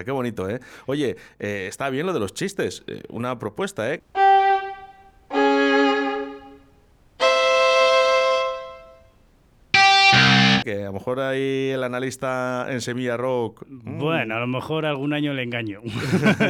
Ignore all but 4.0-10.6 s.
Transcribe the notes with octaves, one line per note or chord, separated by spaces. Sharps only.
G4
C#4 G#4
C5 E5
G4
C2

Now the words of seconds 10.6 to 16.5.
Que a lo mejor ahí el analista en Semilla Rock. mm, Bueno, a lo mejor algún año le engaño.